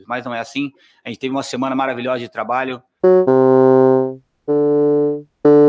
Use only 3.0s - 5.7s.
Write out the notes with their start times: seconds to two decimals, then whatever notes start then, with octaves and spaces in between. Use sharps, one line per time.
3.04 F#3
3.28 C3
4.48 D3
5.45 D3